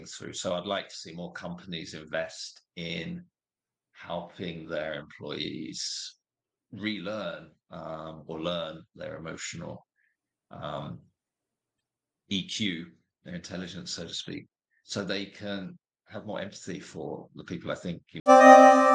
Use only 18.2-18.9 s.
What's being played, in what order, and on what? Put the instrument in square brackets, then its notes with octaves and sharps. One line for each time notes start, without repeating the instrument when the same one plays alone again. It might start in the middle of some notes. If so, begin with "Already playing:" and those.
[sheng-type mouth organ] C4 D5
C4 D#5
D5
C4
C4